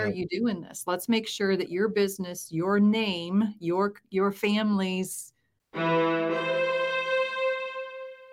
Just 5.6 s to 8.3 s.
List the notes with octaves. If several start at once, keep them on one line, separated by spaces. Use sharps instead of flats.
E3
C5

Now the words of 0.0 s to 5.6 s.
are you doing this? Let's make sure that your business, your name, your your family's